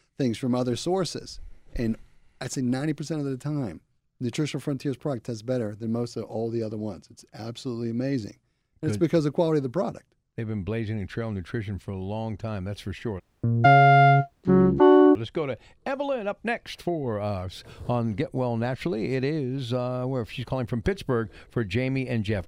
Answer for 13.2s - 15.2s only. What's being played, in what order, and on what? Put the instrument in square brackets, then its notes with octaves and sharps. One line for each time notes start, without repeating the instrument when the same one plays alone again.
[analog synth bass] A#2
[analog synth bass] C#3 [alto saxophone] F5
[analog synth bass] C#2 [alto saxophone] F#3
[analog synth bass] D4 [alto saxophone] F#4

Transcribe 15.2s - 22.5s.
Let's go to Evelyn up next for us on Get Well Naturally. It is uh, where she's calling from Pittsburgh for Jamie and Jeff.